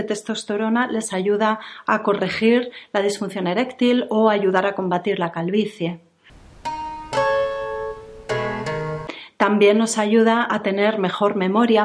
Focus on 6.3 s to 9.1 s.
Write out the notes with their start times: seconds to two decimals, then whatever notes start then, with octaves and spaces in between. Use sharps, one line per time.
6.65 D#4
7.13 A4 B4 C#5
8.29 B2 G#3 A3
8.66 D#3